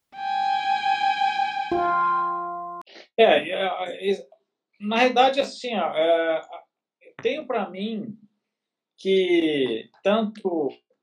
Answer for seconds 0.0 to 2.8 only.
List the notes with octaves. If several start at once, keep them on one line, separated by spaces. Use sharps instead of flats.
G5 G#5
F4